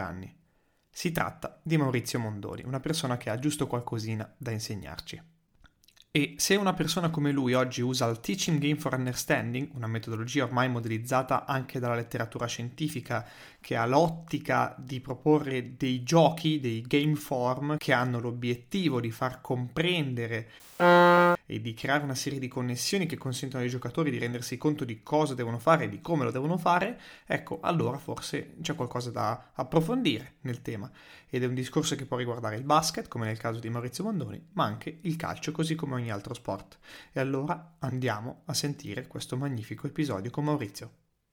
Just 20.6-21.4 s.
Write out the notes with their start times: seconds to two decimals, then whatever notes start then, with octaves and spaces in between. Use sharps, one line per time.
20.81 F3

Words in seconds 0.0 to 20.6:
anni. Si tratta di Maurizio Mondoli, una persona che ha giusto qualcosina da insegnarci. E se una persona come lui oggi usa il Teaching Game for Understanding, una metodologia ormai modellizzata anche dalla letteratura scientifica che ha l'ottica di proporre dei giochi, dei game form che hanno l'obiettivo di far comprendere